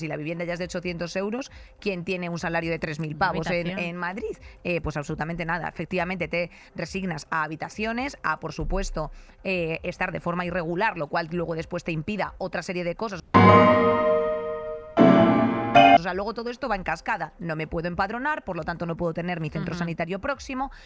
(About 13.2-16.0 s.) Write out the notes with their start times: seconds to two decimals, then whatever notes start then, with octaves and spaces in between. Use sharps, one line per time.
13.34 G#2 F#3 A#3 B3 C6 C7
13.49 A#4 D#5
14.97 C3 F#3 A3 D4 E4
15.19 A#2
15.74 C#3 D5 F5 G5 D#7 F#7